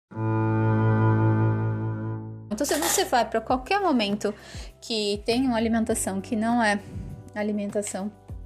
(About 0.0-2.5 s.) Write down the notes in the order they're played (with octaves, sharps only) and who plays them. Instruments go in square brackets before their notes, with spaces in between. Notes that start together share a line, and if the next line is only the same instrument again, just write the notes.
[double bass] A1 A2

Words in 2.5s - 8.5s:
Então, se você vai para qualquer momento que tem uma alimentação que não é alimentação